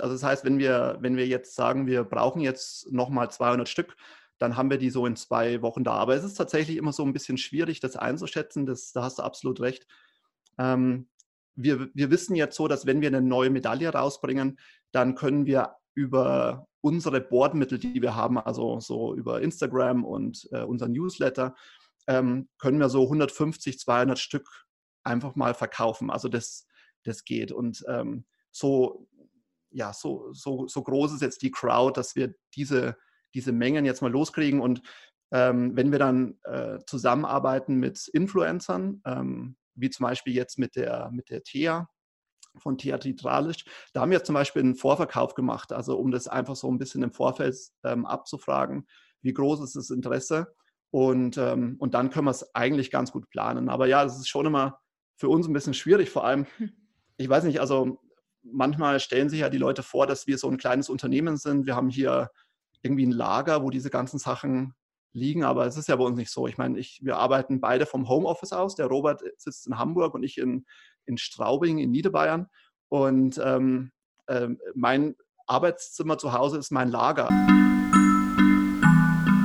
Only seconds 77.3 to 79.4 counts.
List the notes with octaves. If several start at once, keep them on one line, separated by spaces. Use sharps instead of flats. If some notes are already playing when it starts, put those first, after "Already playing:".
Already playing: G3 B3 D4 F#5
G3 B3 D4
G3 B3 D4 E6
G3 B3 D4
E3 G3 B3 F#6
G3 B3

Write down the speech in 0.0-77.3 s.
Also das heißt, wenn wir, wenn wir jetzt sagen, wir brauchen jetzt nochmal 200 Stück, dann haben wir die so in zwei Wochen da. Aber es ist tatsächlich immer so ein bisschen schwierig, das einzuschätzen. Das, da hast du absolut recht. Ähm, wir, wir wissen jetzt so, dass wenn wir eine neue Medaille rausbringen, dann können wir über unsere Bordmittel, die wir haben, also so über Instagram und äh, unser Newsletter, ähm, können wir so 150, 200 Stück einfach mal verkaufen. Also das, das geht. Und ähm, so, ja, so, so, so groß ist jetzt die Crowd, dass wir diese, diese Mengen jetzt mal loskriegen. Und ähm, wenn wir dann äh, zusammenarbeiten mit Influencern, ähm, wie zum Beispiel jetzt mit der, mit der Thea, von Theatralisch. Da haben wir zum Beispiel einen Vorverkauf gemacht, also um das einfach so ein bisschen im Vorfeld ähm, abzufragen, wie groß ist das Interesse. Und, ähm, und dann können wir es eigentlich ganz gut planen. Aber ja, das ist schon immer für uns ein bisschen schwierig, vor allem, ich weiß nicht, also manchmal stellen sich ja die Leute vor, dass wir so ein kleines Unternehmen sind. Wir haben hier irgendwie ein Lager, wo diese ganzen Sachen liegen, aber es ist ja bei uns nicht so. Ich meine, ich, wir arbeiten beide vom Homeoffice aus. Der Robert sitzt in Hamburg und ich in, in Straubing in Niederbayern. Und ähm, äh, mein Arbeitszimmer zu Hause ist mein Lager.